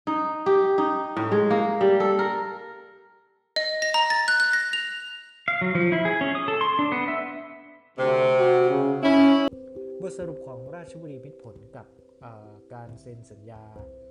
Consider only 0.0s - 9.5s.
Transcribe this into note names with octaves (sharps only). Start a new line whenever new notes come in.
D#4
G4
D#4
A2
G#3
A#3
G3
A4
A#4
D#5
A#6
A#5
A6
F#6
F#6
A#6
F7
F5
F#3
F3
E4
G#4
C#4
D#6
A4
C6
D4
B3
E5
D2 C3
F#4
C#3
C#4 E4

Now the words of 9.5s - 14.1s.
บทสรุปของราชบุรีมิตรผลกับการเซ็นสัญญา